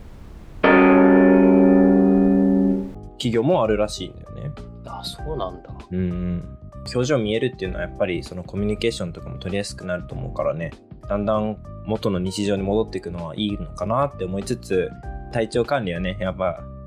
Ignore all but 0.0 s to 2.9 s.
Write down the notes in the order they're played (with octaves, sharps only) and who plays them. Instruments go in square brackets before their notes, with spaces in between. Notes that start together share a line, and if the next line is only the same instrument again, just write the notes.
[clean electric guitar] G3 C#4 F#4 A4 A#4 D#5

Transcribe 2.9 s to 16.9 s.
企業もあるらしいんだよね。あそうなんだうんうん。表情見えるっていうのはやっぱりそのコミュニケーションとかも取りやすくなると思うからね。だんだん元の日常に戻っていくのはいいのかなって思いつつ、体調管理はね、やっぱ